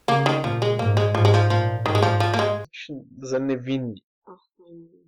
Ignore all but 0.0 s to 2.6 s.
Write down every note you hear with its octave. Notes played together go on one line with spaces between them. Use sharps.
C#3 A#3
D#3
A#2 F3
G#3
G#2 A#3
G#3
G#2 F3
G#3
F3
A#2 F3
G#2 D#3
G#3
F3
F3
A#3
G#3